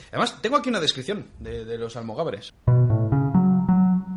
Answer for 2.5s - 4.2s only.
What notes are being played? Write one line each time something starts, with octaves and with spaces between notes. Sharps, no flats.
B2
A2
C#3
F#3
F#3